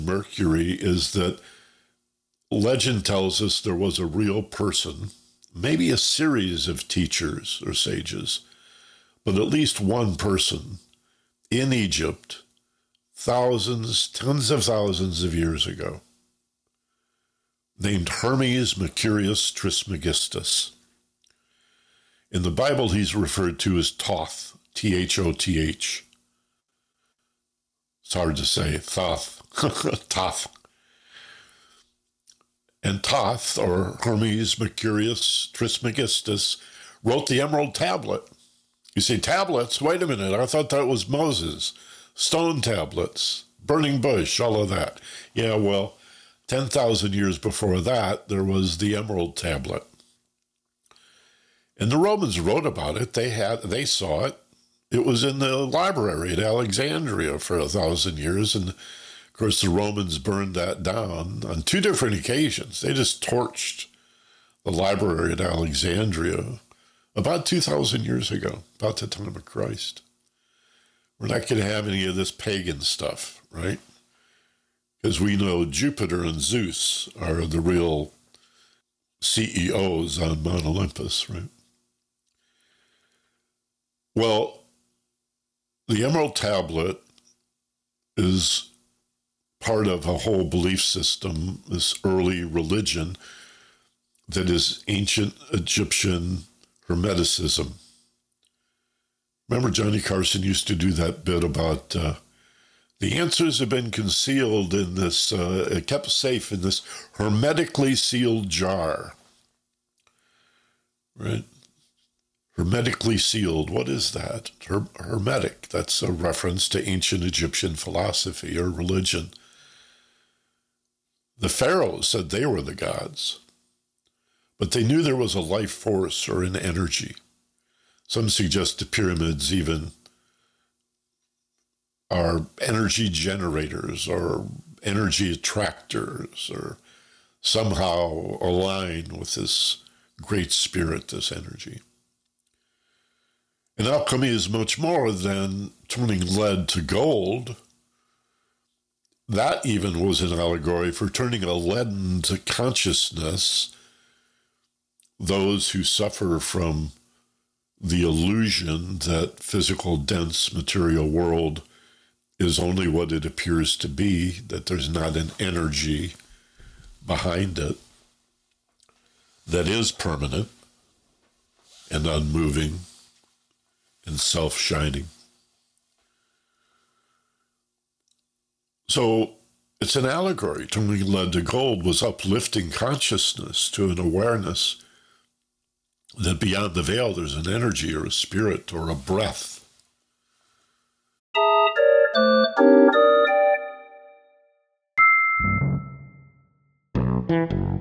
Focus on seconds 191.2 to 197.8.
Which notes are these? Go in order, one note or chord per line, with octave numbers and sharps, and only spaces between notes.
G#4 E5 A5 A#5 D#6
A#4 C#5 D5
A3 C5 D6 F#6
C4 D4 D#4 G4 A#4 C#5
A#4 D5 D#6
D5 G5
E6 C7
B1 G2
D1 C#3 F#3
B1
E3
F#1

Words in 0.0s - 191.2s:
Mercury is that legend tells us there was a real person, maybe a series of teachers or sages, but at least one person in Egypt thousands, tens of thousands of years ago, named Hermes Mercurius Trismegistus. In the Bible, he's referred to as Thoth, T H O T H. It's hard to say, Thoth, Thoth. And Thoth, or Hermes Mercurius Trismegistus, wrote the Emerald Tablet. You say, tablets? Wait a minute, I thought that was Moses stone tablets, burning bush, all of that. Yeah, well, 10,000 years before that, there was the emerald tablet. And the Romans wrote about it. They had, they saw it. It was in the library at Alexandria for a thousand years. And of course, the Romans burned that down on two different occasions. They just torched the library at Alexandria about 2,000 years ago, about the time of Christ. We're not going to have any of this pagan stuff, right? Because we know Jupiter and Zeus are the real CEOs on Mount Olympus, right? Well, the Emerald Tablet is part of a whole belief system, this early religion that is ancient Egyptian Hermeticism. Remember, Johnny Carson used to do that bit about uh, the answers have been concealed in this, uh, kept safe in this hermetically sealed jar. Right? Hermetically sealed. What is that? Her- hermetic. That's a reference to ancient Egyptian philosophy or religion. The pharaohs said they were the gods, but they knew there was a life force or an energy. Some suggest the pyramids even are energy generators or energy attractors or somehow align with this great spirit, this energy. And alchemy is much more than turning lead to gold. That even was an allegory for turning a leaden into consciousness. Those who suffer from the illusion that physical, dense material world is only what it appears to be, that there's not an energy behind it that is permanent and unmoving and self shining. So it's an allegory. Turning lead to gold was uplifting consciousness to an awareness that beyond the veil there's an energy or a spirit or a breath